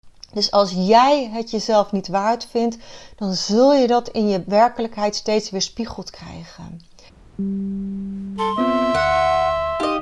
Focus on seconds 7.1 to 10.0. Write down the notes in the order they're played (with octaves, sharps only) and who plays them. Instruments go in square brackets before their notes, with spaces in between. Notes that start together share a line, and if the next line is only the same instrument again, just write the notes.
[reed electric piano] G3
[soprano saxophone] A4 [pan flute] C6
[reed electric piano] B3 C4 F4 [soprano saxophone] E5
[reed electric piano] D2 [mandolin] F#5
[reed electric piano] D#4 F5 [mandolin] G4 D#5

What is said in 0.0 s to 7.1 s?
Dus als jij het jezelf niet waard vindt, dan zul je dat in je werkelijkheid steeds weer spiegeld krijgen.